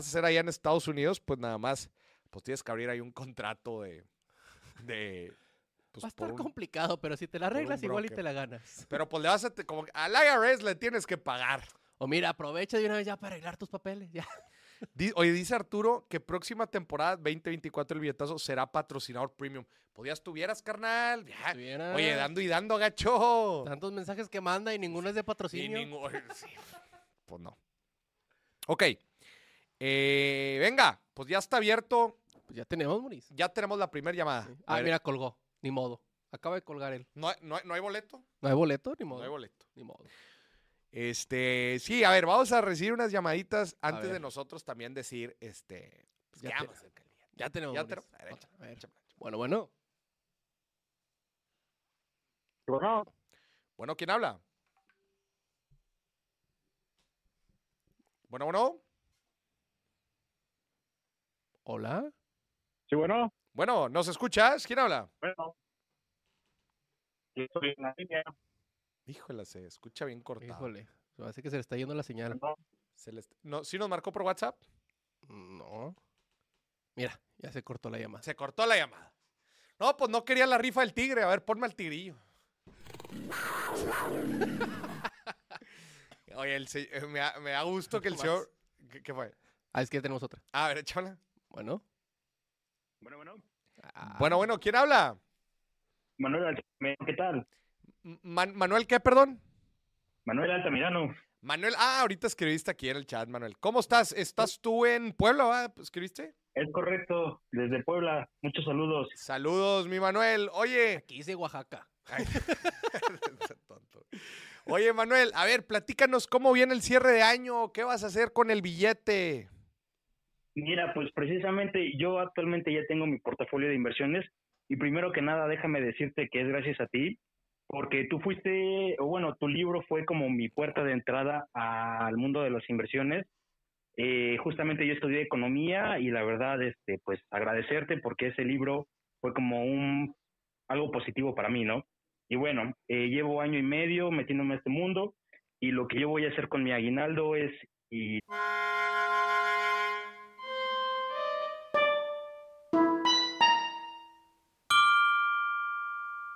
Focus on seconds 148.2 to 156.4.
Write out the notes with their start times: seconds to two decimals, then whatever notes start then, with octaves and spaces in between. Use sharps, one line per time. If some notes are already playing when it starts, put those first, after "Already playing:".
148.31 G#3 F5 C6
150.40 C5 C6
151.11 D5 D#5
151.74 D5
152.73 E4
153.05 B5
153.41 A#5
154.70 D6 F6 D7 G7